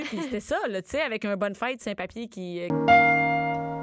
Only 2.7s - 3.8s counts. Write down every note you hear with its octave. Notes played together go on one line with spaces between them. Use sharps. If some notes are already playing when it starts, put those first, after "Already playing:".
Already playing: D#3 A#3 C#4
F5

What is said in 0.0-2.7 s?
Puis c'était ça, là, tu sais, avec un bonne fête, c'est un papier qui, euh,